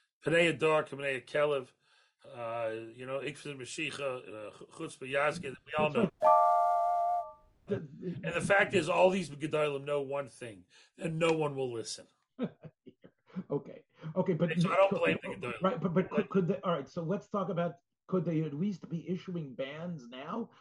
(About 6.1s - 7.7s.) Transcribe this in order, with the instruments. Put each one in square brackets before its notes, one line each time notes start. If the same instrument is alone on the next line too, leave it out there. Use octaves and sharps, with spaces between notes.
[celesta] D#5 A5 D6 [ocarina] F5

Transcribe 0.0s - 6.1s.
Panei Adar, Panei Kelev, uh, you know, Ikfid Mashiach, uh, Chutzpah Yazgid, we all know.